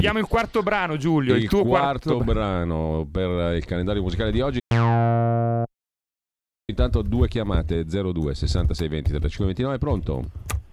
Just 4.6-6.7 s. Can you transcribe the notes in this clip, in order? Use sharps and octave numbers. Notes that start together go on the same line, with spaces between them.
A#2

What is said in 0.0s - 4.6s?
Abbiamo il quarto brano, Giulio. Il, il tuo quarto, quarto, brano per il calendario musicale di oggi.